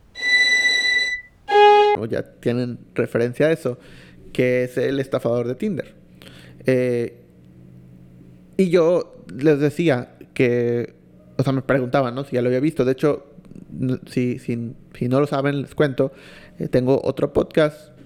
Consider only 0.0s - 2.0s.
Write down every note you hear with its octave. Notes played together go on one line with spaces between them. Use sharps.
B6
G#4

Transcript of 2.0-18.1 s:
o ya tienen referencia a eso, que es el estafador de Tinder. Eh, y yo les decía que, o sea, me preguntaban, ¿no? Si ya lo había visto. De hecho, si, si, si no lo saben, les cuento. tengo otro podcast